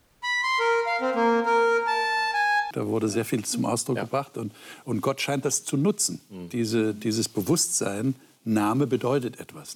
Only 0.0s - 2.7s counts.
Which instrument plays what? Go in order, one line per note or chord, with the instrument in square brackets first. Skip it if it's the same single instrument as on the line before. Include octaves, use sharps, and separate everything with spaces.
[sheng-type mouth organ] B5
C6
A#4
F5
C4
A#3
A#4
A5
G#5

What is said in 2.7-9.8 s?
Da wurde sehr viel zum Ausdruck Ja. gebracht. Und, und Gott scheint das zu nutzen. Diese, dieses Bewusstsein, Name bedeutet etwas.